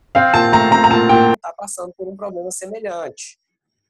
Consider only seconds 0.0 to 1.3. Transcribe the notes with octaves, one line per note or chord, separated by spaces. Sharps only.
C4 F5
A#2 A5
A3 A#5
C4 A#5
A#5
A#2 A5
A#2 G5